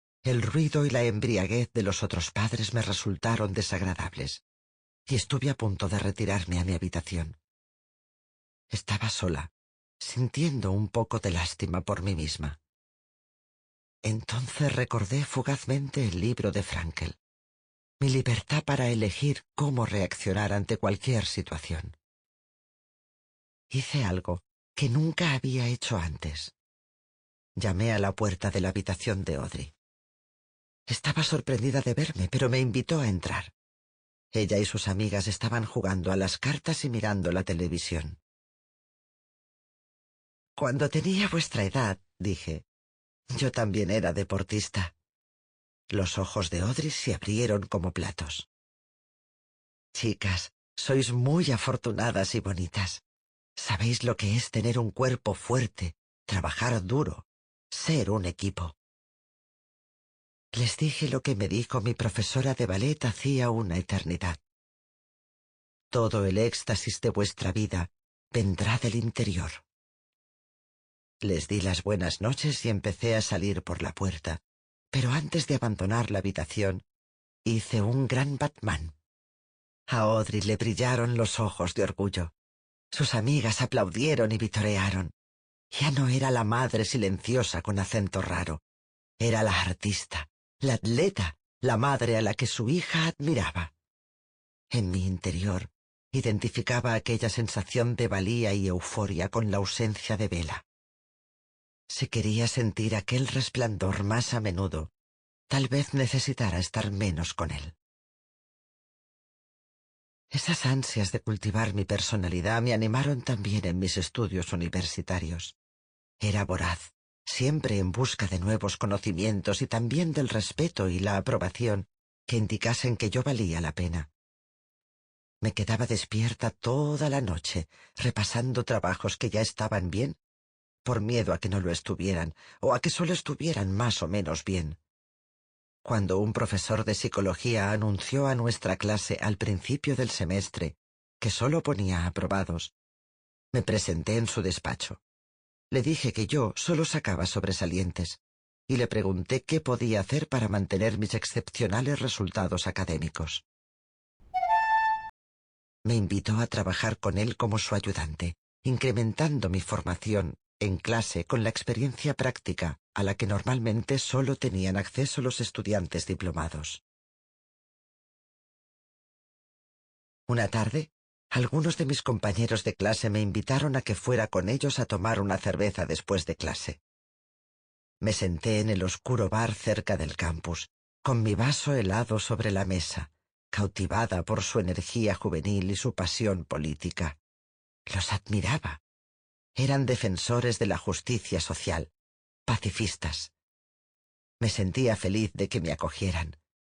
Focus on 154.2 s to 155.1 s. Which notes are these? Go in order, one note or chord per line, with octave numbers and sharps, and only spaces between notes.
F#5
F5
A5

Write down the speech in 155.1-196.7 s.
Me invitó a trabajar con él como su ayudante, incrementando mi formación en clase con la experiencia práctica a la que normalmente solo tenían acceso los estudiantes diplomados. Una tarde, algunos de mis compañeros de clase me invitaron a que fuera con ellos a tomar una cerveza después de clase. Me senté en el oscuro bar cerca del campus, con mi vaso helado sobre la mesa, cautivada por su energía juvenil y su pasión política. Los admiraba. Eran defensores de la justicia social, pacifistas. Me sentía feliz de que me acogieran,